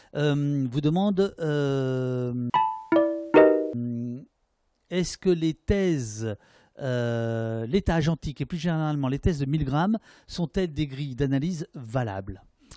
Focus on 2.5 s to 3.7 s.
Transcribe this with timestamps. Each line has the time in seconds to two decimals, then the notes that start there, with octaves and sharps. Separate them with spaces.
2.54 A5 B5
2.92 E4 D5
3.34 D#4 F#4 G4 A#4 B4 D#5